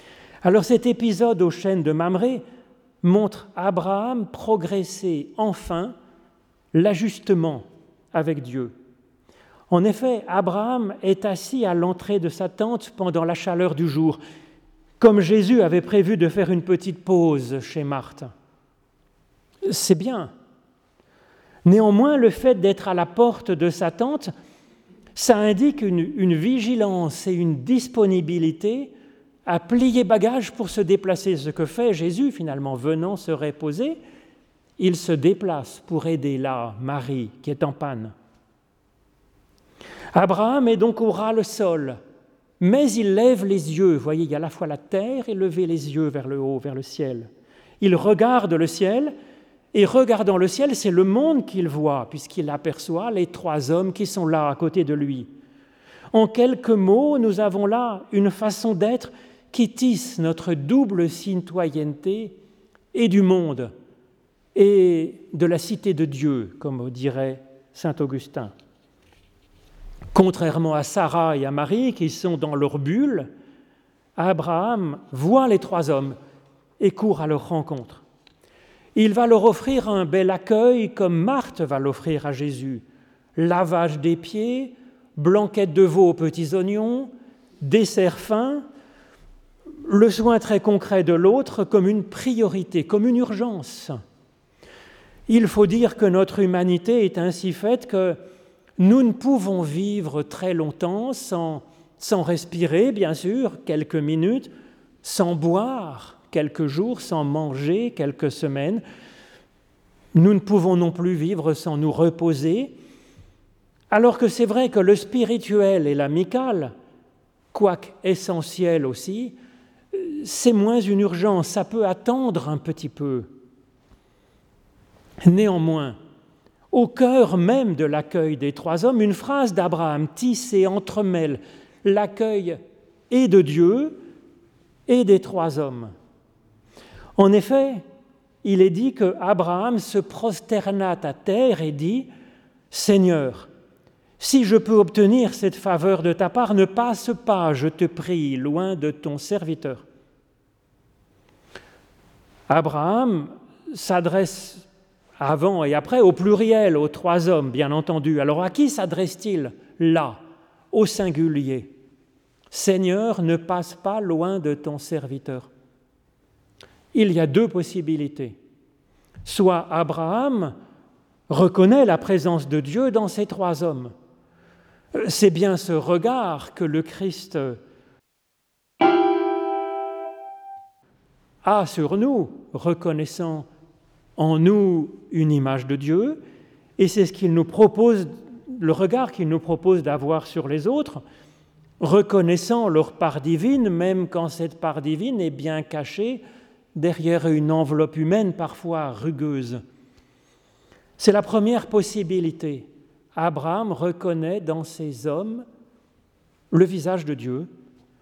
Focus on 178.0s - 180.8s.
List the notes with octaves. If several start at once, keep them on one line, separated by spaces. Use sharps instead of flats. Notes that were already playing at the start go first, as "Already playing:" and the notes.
E4 F4 G4 G5